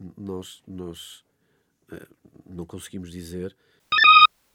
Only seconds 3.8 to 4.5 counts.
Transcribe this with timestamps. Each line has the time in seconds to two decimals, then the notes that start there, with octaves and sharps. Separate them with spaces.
3.92 D#6
3.98 A6
4.04 D#6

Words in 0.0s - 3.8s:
nós, nós uh, não conseguimos dizer